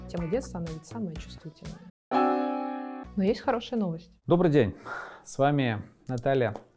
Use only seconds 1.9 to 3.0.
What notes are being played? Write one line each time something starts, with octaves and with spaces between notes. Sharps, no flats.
C4 D4 F#4 G5 G#5 E6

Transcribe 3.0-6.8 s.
Но есть хорошая новость. Добрый день. С вами Наталья